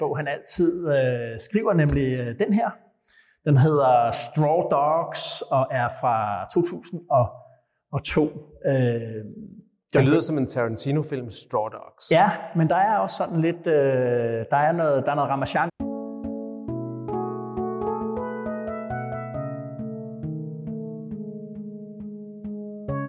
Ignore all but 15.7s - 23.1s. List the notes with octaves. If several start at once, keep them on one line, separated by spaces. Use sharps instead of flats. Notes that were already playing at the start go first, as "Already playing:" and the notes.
A3 C#4
A3 C#4
B2 E4
G#4
A3 F#4
A3 F#4
G#4
A4
A3
B4
A3 D#5
E5
B2 F#5
E5
C#3 D#5
A3
D#3
A3
G#3
G#3
G#3
G#3
C#3 C#5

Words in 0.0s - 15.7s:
bog, han altid øh, skriver, nemlig øh, den her. Den hedder Straw Dogs og er fra 2002. Øh, Det lyder som en Tarantino-film, Straw Dogs. Ja, men der er også sådan lidt, øh, der er noget, der er noget ramachan